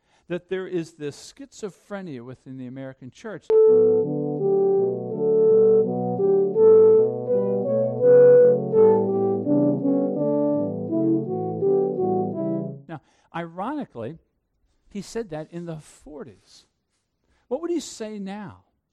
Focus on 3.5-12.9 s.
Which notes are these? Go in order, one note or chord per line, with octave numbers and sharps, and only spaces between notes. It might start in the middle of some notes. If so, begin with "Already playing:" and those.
Already playing: A4
A2 F#3 B3
D3 F#3 B3
D3 F#3 A3 G4
B2 F#3 A3
D3 F#3 A3 A4
B2 G3 B3
B2 F#3 B3
D3 F#3 A3 G4
A2 G3 B3 A4
B2 A3
B2 G3 B3 B4
B2 A3 C#5
C#3 F#3 B3 B4
C#3 F#3 A3
A2 G3 B3 A4
A2 G3 B3 G4
C#3 E3 G3 B3 D4
D3 G3 B3 C#4
D3 A3 D4
A2 E3 G3 B3
C#3 F#3 A3 E4
A2 E3 A3 F#4
D3 F#3 B3 G4
A2 E3 G3 B3 F#4
C#3 E3 G3 E4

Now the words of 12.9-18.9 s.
Now, ironically, he said that in the 40s. What would he say now?